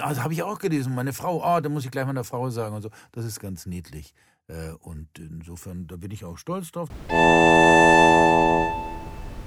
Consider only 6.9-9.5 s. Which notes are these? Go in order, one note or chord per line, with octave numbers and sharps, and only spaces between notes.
E2 A5